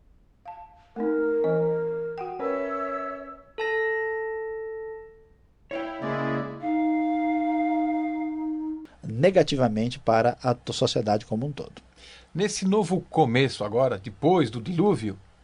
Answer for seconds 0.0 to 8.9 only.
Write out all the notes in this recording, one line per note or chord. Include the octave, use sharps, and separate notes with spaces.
F5 A5
A3 C4 D#4 A#4
E3 C4 D#5
F#4 F#5 G5
C#4 A#4 B4 C#5 E5 E6
A4 A5 A#6
E4 C#5 F5 G5
C#3 G#3 A#3 E4 G#4 D5
D#4 F5